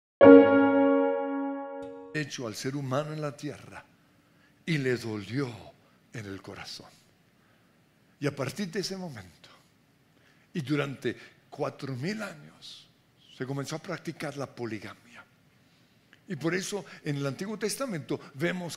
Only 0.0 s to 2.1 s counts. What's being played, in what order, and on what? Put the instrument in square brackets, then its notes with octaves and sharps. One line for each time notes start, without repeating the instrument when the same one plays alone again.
[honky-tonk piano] C#4 A#4 C#5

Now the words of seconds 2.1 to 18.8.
hecho al ser humano en la tierra y le dolió en el corazón. Y a partir de ese momento, y durante cuatro mil años se comenzó a practicar la poligamia. Y por eso en el Antiguo Testamento vemos